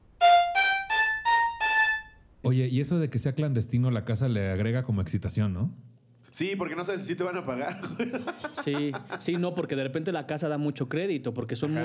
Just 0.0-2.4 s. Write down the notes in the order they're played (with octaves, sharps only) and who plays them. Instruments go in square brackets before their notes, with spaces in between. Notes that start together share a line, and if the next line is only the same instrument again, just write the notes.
[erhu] F5
G5
A5
A#5
A5